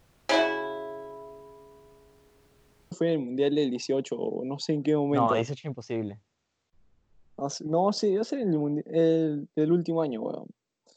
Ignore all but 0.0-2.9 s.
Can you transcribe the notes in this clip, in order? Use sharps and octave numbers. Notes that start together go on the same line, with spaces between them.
C#3 E4 F#4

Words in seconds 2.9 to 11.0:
fue en el mundial del 18 o no sé en qué momento. No, eso es imposible. No, sí, yo sé el, el del último año, weón.